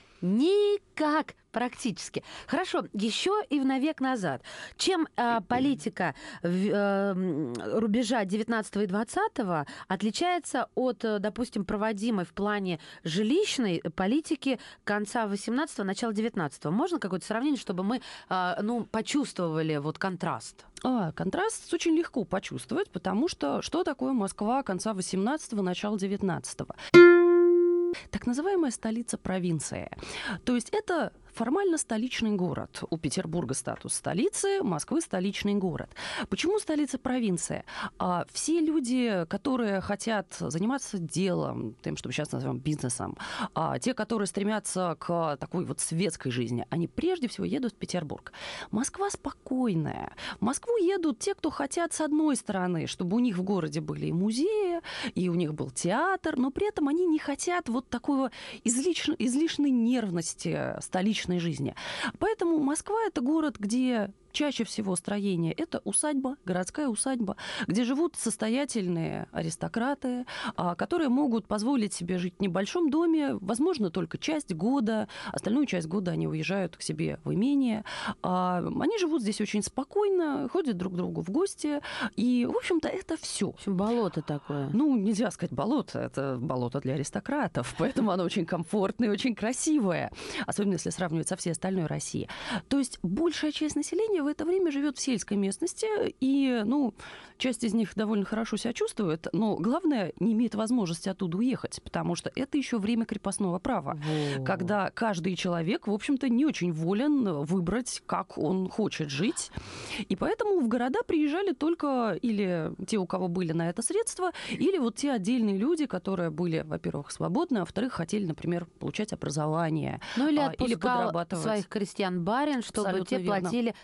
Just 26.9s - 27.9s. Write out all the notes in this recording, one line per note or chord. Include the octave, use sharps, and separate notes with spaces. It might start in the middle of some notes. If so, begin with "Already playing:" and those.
F4